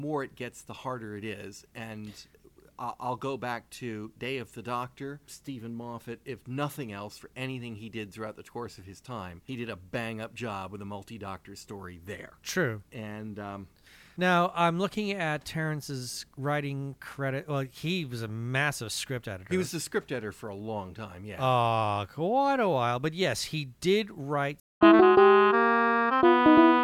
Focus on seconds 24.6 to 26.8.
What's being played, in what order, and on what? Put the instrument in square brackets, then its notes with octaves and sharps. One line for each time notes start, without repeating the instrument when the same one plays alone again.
[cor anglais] G#3 [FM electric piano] E4
[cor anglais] A3
[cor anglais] G#3 [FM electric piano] F#4
[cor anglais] G#3 [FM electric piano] G4
[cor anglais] A#3
C4
[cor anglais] B3 [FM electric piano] F4
[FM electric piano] D#4
E4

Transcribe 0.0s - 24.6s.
more it gets, the harder it is. And I- I'll go back to Day of the Doctor, Steven Moffat. If nothing else, for anything he did throughout the course of his time, he did a bang up job with a multi-doctor story there. True. And um, Now I'm looking at Terrence's writing credit. Well, he was a massive script editor. he was the script editor for a long time. Yeah. uh, quite a while, but yes, he did write